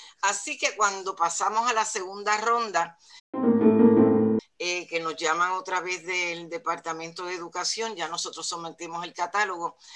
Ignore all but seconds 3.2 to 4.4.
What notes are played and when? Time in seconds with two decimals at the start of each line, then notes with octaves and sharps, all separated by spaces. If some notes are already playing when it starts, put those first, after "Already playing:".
3.34 C4
3.43 A2 A#3
3.61 A2 A3
3.79 A2 A#3
3.97 A2 A3 C4
4.14 A2